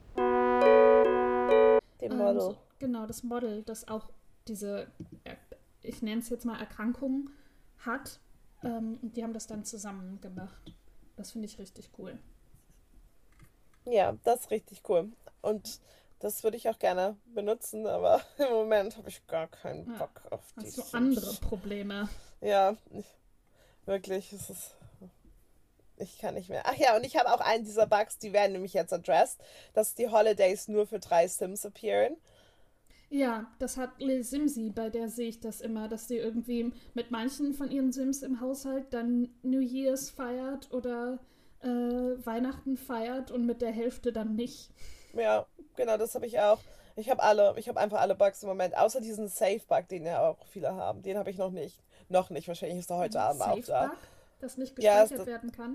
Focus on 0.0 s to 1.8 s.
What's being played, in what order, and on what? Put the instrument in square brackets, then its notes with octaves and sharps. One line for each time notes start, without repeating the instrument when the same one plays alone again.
[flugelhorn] B3 [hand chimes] F#4
[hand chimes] A4 C#5
[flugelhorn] B3 [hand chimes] F#4
[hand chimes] A4 C#5